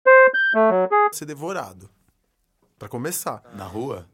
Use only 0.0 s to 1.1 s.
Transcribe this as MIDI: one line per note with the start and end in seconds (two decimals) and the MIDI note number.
0.06 0.27 72
0.34 0.53 91
0.54 0.70 57
0.70 0.85 54
0.91 1.07 68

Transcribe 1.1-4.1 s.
ser devorado. Pra começar. Na rua?